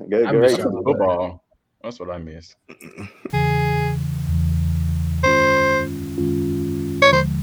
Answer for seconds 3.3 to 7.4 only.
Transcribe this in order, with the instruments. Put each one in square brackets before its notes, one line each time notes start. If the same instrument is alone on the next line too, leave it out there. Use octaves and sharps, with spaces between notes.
[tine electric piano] E2 C#3 E3 [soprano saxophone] G#4
[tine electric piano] E2 C#3 E3
[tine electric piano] F#2 D#3 G#3 C#4 F4 [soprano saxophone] C5
[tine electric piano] F#2 D#3 G#3 C#4 F4
[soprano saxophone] C#5
[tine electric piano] D#2 D3 F3 G#3 [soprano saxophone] C5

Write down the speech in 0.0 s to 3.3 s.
Good, I miss football. That's what I miss.